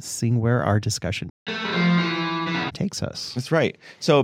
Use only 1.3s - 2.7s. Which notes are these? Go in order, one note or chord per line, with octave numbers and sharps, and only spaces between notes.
A3
G3
F3
E3
E3
C#3